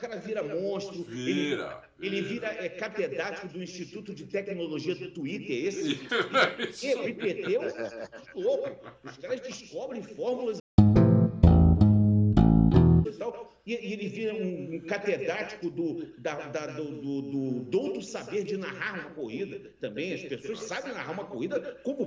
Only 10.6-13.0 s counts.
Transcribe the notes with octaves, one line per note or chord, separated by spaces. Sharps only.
G#2
A2 C3 E3 F3
A1 E2
G#2
A1
E2 B2